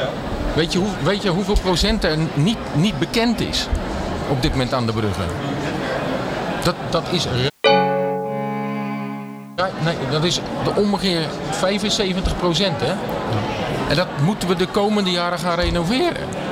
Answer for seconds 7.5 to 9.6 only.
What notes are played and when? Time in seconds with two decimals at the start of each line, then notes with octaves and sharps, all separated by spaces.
7.64 C#3 F#3 A4 C#5 G#5
8.25 C#3 G#3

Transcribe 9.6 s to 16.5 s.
nee, dat is de ongeveer 75 procent. Hè? En dat moeten we de komende jaren gaan renoveren.